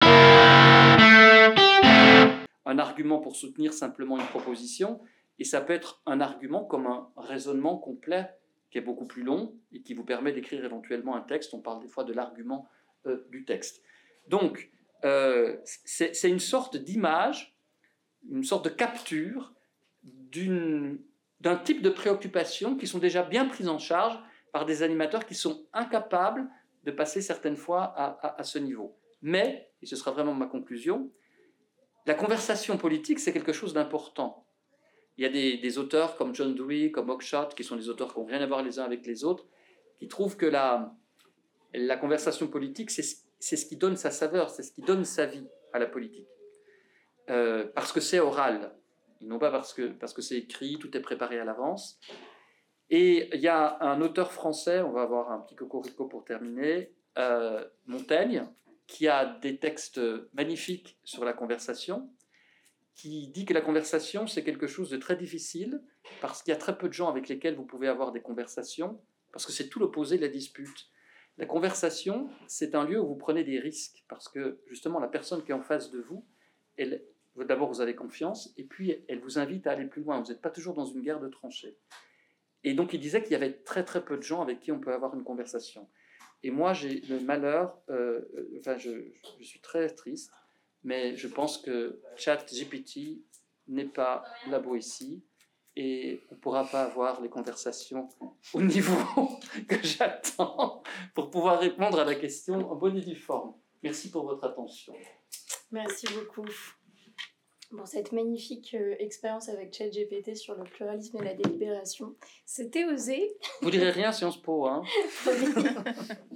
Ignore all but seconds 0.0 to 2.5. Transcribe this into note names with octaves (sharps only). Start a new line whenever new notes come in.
A#3 E4
A3
G4
A3 C4